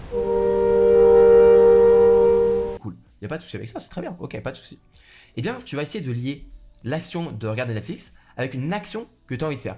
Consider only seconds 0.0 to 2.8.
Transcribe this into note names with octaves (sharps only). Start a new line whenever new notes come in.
G3 A#4